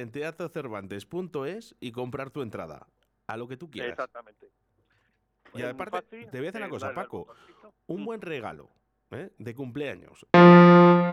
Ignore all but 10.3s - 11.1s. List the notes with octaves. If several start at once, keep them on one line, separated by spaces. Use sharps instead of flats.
F3 F4